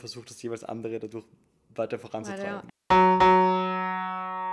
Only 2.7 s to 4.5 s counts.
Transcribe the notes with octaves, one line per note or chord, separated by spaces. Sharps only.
F#3
F#3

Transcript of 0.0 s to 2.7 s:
versucht, das jeweils andere dadurch weiter voranzutreiben.